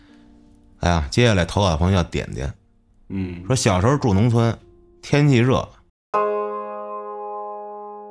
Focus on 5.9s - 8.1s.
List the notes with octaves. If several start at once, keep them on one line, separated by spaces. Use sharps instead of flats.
G#3 G#4 C5 C#6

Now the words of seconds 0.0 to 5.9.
哎呀，接下来投稿的朋友叫点点，嗯，说小时候住农村，天气热